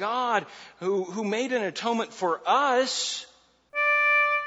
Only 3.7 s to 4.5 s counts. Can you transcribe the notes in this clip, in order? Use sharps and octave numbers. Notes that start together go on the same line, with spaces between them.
D5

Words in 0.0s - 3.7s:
God, who, who made an atonement for us,